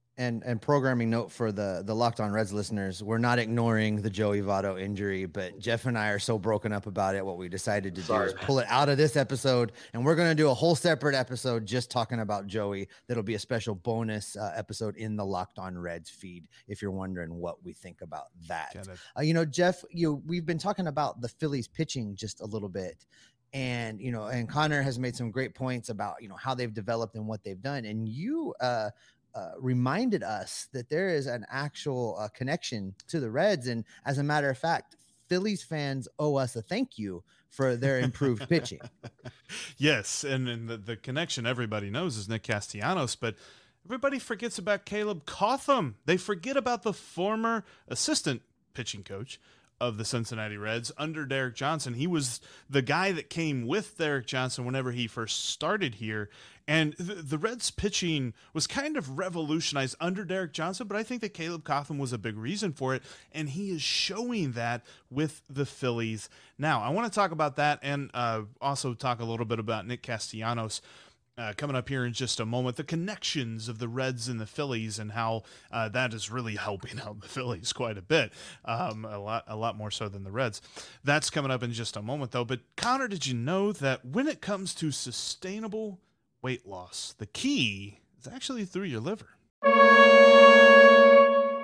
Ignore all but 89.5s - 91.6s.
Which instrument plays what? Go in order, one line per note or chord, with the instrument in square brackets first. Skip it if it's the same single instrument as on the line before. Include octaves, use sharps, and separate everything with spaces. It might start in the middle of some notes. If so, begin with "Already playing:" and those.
[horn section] A3 A#3 C#5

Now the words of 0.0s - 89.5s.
and and programming note for the the locked on reds listeners we're not ignoring the joey Votto injury but jeff and i are so broken up about it what we decided to Sorry. do is pull it out of this episode and we're going to do a whole separate episode just talking about joey. That'll be a special bonus uh, episode in the locked on reds feed if you're wondering what we think about that. Uh, you know jeff you we've been talking about the phillies pitching just a little bit and you know and connor has made some great points about you know how they've developed and what they've done and you uh uh, reminded us that there is an actual uh, connection to the Reds. And as a matter of fact, Phillies fans owe us a thank you for their improved pitching. Yes, and, and the, the connection everybody knows is Nick Castellanos, but everybody forgets about Caleb Cotham. They forget about the former assistant pitching coach of the Cincinnati Reds under Derek Johnson. He was the guy that came with Derek Johnson whenever he first started here. And the, the, Reds pitching was kind of revolutionized under Derek Johnson, but I think that Caleb Cotham was a big reason for it. And he is showing that with the Phillies. Now, I want to talk about that and uh, also talk a little bit about Nick Castellanos uh, coming up here in just a moment. The connections of the Reds and the Phillies and how uh, that is really helping out the Phillies quite a bit, um, a lot, a lot more so than the Reds. That's coming up in just a moment, though. But Connor, did you know that when it comes to sustainable weight loss, the key is actually through your liver?